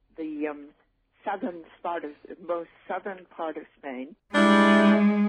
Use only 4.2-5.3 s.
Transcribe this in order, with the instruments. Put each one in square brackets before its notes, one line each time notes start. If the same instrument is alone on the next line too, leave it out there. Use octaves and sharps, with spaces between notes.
[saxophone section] G3 D4 E4 [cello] G#3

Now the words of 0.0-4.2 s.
the um, southern part of most southern part of Spain.